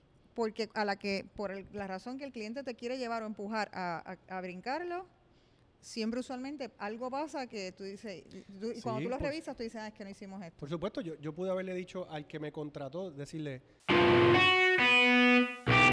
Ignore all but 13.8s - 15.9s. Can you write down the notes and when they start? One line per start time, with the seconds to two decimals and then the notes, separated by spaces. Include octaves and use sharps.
13.90 G2 F3
14.34 F#4
14.79 B3
15.68 B1 G4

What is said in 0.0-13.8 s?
porque a la que por el- la razón que el cliente te quiere llevar o empujar a, a- a brincarlo, siempre usualmente algo pasa que tú dices, y tú- cuando tú lo pues- revisas, tú dices, ah, es que no hicimos esto. Por supuesto, yo, yo pude haberle dicho al que me contrató, decirle,